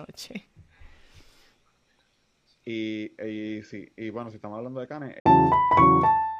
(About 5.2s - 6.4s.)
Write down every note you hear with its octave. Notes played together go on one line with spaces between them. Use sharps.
E2 C#3 F#3 A5
B5
B5
E2 C#3 F#3 C#6
A5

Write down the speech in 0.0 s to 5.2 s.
noche. Y, y sí, y bueno, si estamos hablando de Cannes, A